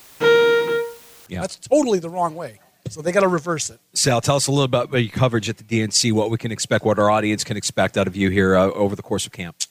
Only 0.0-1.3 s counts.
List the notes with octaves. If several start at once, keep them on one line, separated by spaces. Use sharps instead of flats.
A#4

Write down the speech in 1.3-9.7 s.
Yeah. That's totally the wrong way. So they got to reverse it. Sal, tell us a little about your coverage at the DNC, what we can expect, what our audience can expect out of you here uh, over the course of camp.